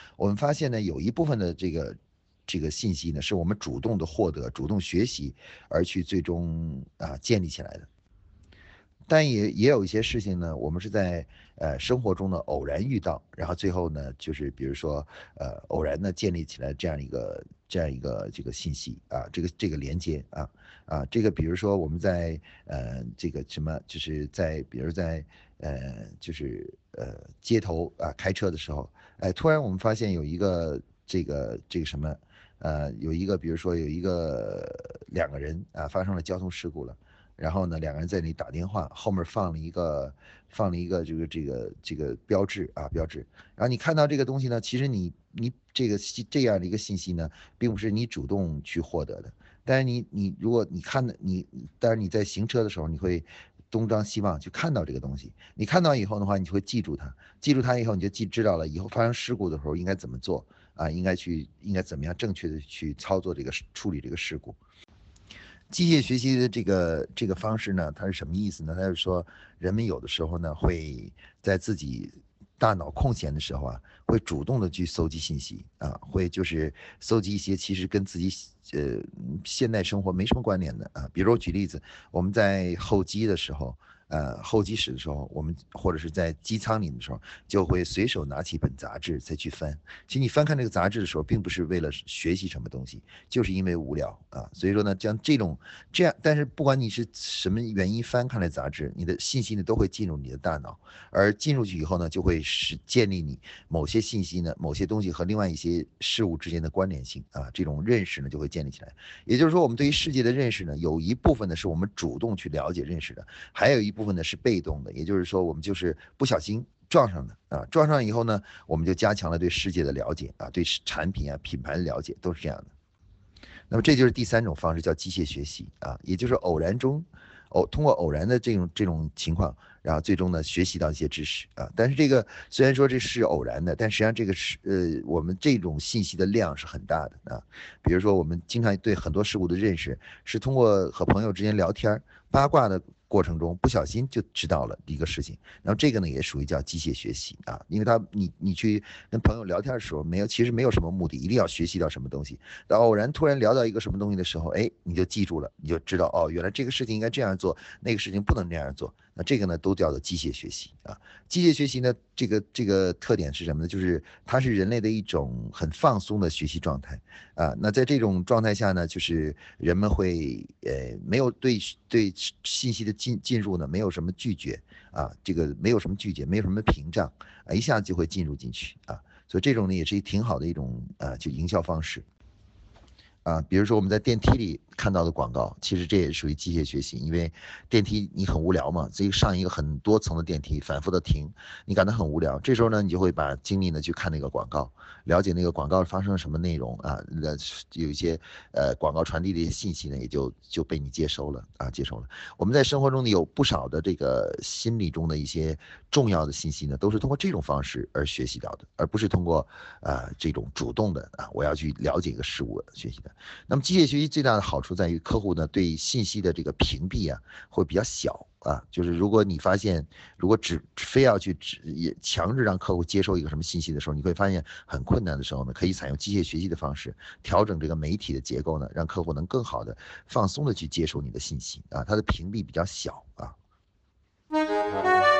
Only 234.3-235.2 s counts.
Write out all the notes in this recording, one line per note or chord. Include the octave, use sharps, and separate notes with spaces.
D#4
G#3
G2
F#4
D5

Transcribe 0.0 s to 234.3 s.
我们发现呢，有一部分的这个这个信息呢，是我们主动的获得、主动学习而去最终啊建立起来的。但也也有一些事情呢，我们是在呃生活中呢偶然遇到，然后最后呢就是比如说呃偶然的建立起来这样一个这样一个这个信息啊，这个这个连接啊啊，这个比如说我们在呃这个什么就是在比如在呃就是呃街头啊开车的时候，哎突然我们发现有一个这个这个什么呃有一个比如说有一个两个人啊发生了交通事故了。然后呢，两个人在那里打电话，后面放了一个放了一个这个这个这个标志啊标志。然后你看到这个东西呢，其实你你这个这样的一个信息呢，并不是你主动去获得的。但是你你如果你看的你，但是你在行车的时候，你会东张西望去看到这个东西。你看到以后的话，你就会记住它，记住它以后，你就记知道了以后发生事故的时候应该怎么做啊，应该去应该怎么样正确的去操作这个处理这个事故。机械学习的这个这个方式呢，它是什么意思呢？它是说，人们有的时候呢，会在自己大脑空闲的时候啊，会主动的去搜集信息啊，会就是搜集一些其实跟自己呃现代生活没什么关联的啊。比如举例子，我们在候机的时候。呃，候机室的时候，我们或者是在机舱里的时候，就会随手拿起一本杂志再去翻。其实你翻看这个杂志的时候，并不是为了学习什么东西，就是因为无聊啊。所以说呢，像这种这样，但是不管你是什么原因翻看了杂志，你的信息呢都会进入你的大脑，而进入去以后呢，就会使建立你某些信息呢，某些东西和另外一些事物之间的关联性啊，这种认识呢就会建立起来。也就是说，我们对于世界的认识呢，有一部分呢是我们主动去了解认识的，还有一。部分呢是被动的，也就是说，我们就是不小心撞上的啊，撞上以后呢，我们就加强了对世界的了解啊，对产品啊、品牌的了解，都是这样的。那么这就是第三种方式，叫机械学习啊，也就是偶然中，偶通过偶然的这种这种情况，然后最终呢学习到一些知识啊。但是这个虽然说这是偶然的，但实际上这个是呃，我们这种信息的量是很大的啊。比如说我们经常对很多事物的认识，是通过和朋友之间聊天八卦的。过程中不小心就知道了一个事情，然后这个呢也属于叫机械学习啊，因为他你你去跟朋友聊天的时候没有，其实没有什么目的，一定要学习到什么东西。然后偶然突然聊到一个什么东西的时候，哎，你就记住了，你就知道哦，原来这个事情应该这样做，那个事情不能那样做。那这个呢都叫做机械学习啊。机械学习呢，这个这个特点是什么呢？就是它是人类的一种很放松的学习状态啊。那在这种状态下呢，就是人们会呃没有对对信息的。进进入呢，没有什么拒绝啊，这个没有什么拒绝，没有什么屏障啊，一下子就会进入进去啊，所以这种呢也是一挺好的一种啊，就营销方式。啊，比如说我们在电梯里看到的广告，其实这也属于机械学习，因为电梯你很无聊嘛，所以上一个很多层的电梯，反复的停，你感到很无聊，这时候呢，你就会把精力呢去看那个广告，了解那个广告发生了什么内容啊，那有一些呃广告传递的一些信息呢，也就就被你接收了啊，接收了。我们在生活中呢有不少的这个心理中的一些重要的信息呢，都是通过这种方式而学习到的，而不是通过啊这种主动的啊我要去了解一个事物学习的。那么机械学习最大的好处在于，客户呢对信息的这个屏蔽啊会比较小啊。就是如果你发现，如果只非要去只也强制让客户接收一个什么信息的时候，你会发现很困难的时候呢，可以采用机械学习的方式调整这个媒体的结构呢，让客户能更好的放松的去接受你的信息啊，它的屏蔽比较小啊。